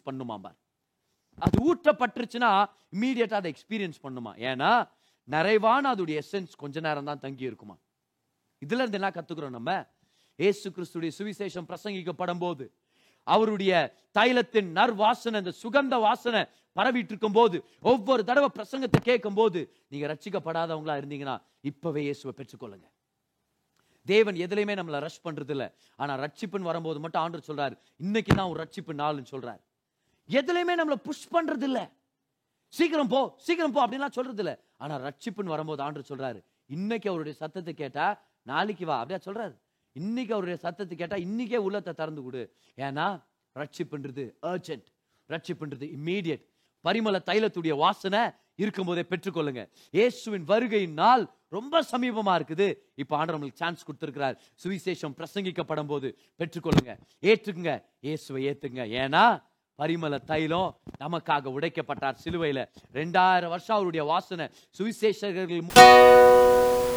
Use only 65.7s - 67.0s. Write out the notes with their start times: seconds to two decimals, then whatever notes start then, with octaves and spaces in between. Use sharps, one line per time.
65.76 B3 F#4 D#5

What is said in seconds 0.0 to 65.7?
பண்ணுமா பார். அது ஊற்றப்பட்டுருச்சுன்னா இம்மீடியட்டா அதை எக்ஸ்பீரியன்ஸ் பண்ணுமா. ஏன்னா நிறைவான அதோடைய எசன்ஸ் கொஞ்ச நேரம் தான் தங்கி இருக்குமா. இதுல இருந்து என்ன கத்துக்கிறோம் நம்ம? ஏசு கிறிஸ்துடைய சுவிசேஷம் பிரசங்கிக்கப்படும் போது அவருடைய தைலத்தின் நர்வாசனை இந்த சுகந்த வாசனை பரவிட்டு இருக்கும் போது ஒவ்வொரு தடவை பிரசங்கத்தை கேட்கும் போது நீங்க ரட்சிக்கப்படாதவங்களா இருந்தீங்கன்னா இப்பவே இயேசுவை பெற்றுக்கொள்ளுங்க. தேவன் எதுலையுமே நம்மளை ரஷ் பண்றது இல்லை ஆனா ரட்சிப்புன்னு வரும்போது மட்டும் ஆண்டு சொல்றாரு இன்னைக்கு தான் ஒரு ரட்சிப்பு நாள்னு சொல்றாரு. எதுலையுமே நம்மளை புஷ் பண்றது இல்லை சீக்கிரம் போ சீக்கிரம் போ அப்படின்லாம் சொல்றது இல்லை ஆனா ரட்சிப்புன்னு வரும்போது ஆண்டு சொல்றாரு இன்னைக்கு அவருடைய சத்தத்தை கேட்டா நாளைக்கு வா. அப்படியா சொல்றாரு. இன்னைக்கு அவருடைய சத்தத்தை கேட்டால் இன்னைக்கே உள்ளத்தை திறந்து கொடு. ஏன்னா ரட்சிப்புன்றது அர்ஜென்ட் ரட்சிப்புன்றது இம்மீடியட் பரிமள தைலத்துடைய வாசனை இருக்கும்போதே பெற்றுக்கொள்ளுங்க. இயேசுவின் வருகையின் நாள் ரொம்ப சமீபமா இருக்குது. இப்ப ஆண்டவர் நம்மளுக்கு சான்ஸ் கொடுத்திருக்கிறார். சுவிசேஷம் பிரசங்கிக்கப்படும் போது பெற்றுக்கொள்ளுங்க. ஏற்றுக்குங்க. இயேசுவை ஏத்துங்க. ஏன்னா பரிமள தைலம் நமக்காக உடைக்கப்பட்டார் சிலுவையில. ரெண்டாயிரம் வருஷம் அவருடைய வாசனை சுவிசேஷகர்கள்